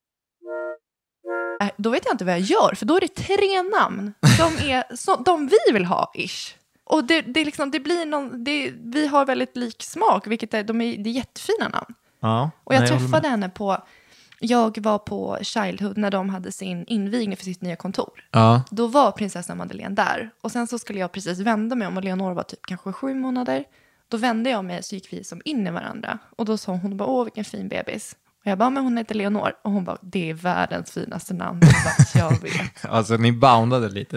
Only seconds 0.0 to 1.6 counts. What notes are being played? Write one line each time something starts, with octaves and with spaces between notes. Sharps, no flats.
F4 A#4 D#5
F4 A#4 C#5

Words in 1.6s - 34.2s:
vad jag, då vet jag inte vad jag gör. För då är det tre namn som är så, de vi vill ha, ish. Och det, det, liksom, det blir någon, det, vi har väldigt lik smak, vilket är, de är, det är jättefina namn. Ja, Och jag nej, träffade med. henne på, jag var på Childhood när de hade sin invigning för sitt nya kontor. Ja. Då var prinsessan Madeleine där. Och sen så skulle jag precis vända mig om och Leonor var typ kanske sju månader. Då vände jag mig så gick vi som in i varandra. Och då sa hon, hon bara, åh vilken fin bebis. Och jag bara, men hon heter Leonor. Och hon bara, det är världens finaste namn. Jag bara, jag vet. Alltså ni boundade lite.